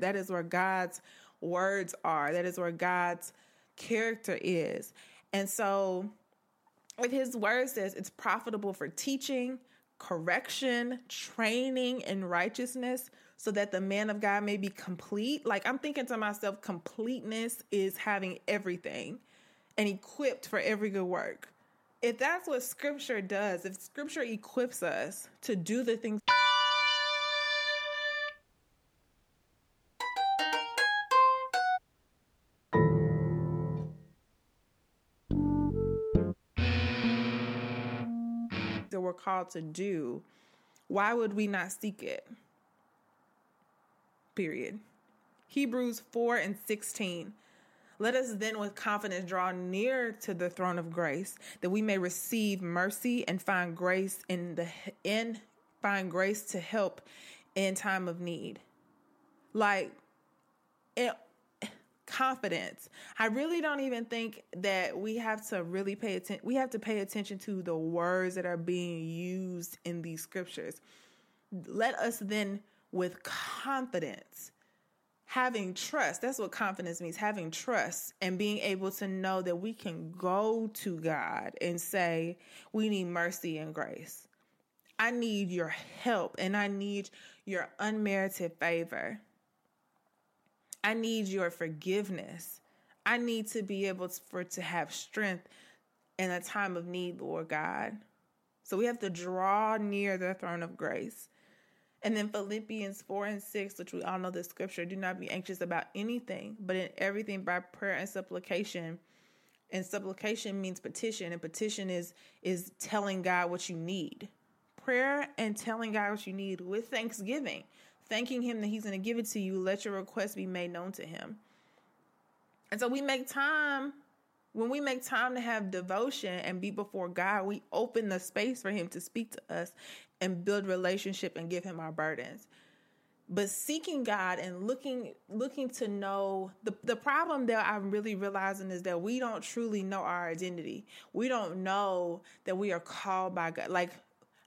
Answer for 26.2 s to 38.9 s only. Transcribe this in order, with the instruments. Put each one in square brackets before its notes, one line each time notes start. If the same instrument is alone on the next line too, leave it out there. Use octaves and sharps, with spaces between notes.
[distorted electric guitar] D5 [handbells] B5 F#6
[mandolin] B5
G5
D#4
A#4
G#5
C5
F#5
[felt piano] D#1 A1 F2 A4 B5 A#6
[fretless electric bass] F#1 [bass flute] D4
[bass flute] A4
[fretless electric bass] F#2 F3 G#3
[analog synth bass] F2 [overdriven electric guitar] A#2 B3
[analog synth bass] A#3
[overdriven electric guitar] F#2 A2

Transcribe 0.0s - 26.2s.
That is where God's words are. That is where God's character is. And so if his word says it's profitable for teaching, correction, training in righteousness, so that the man of God may be complete. Like I'm thinking to myself, completeness is having everything and equipped for every good work. If that's what scripture does, if scripture equips us to do the things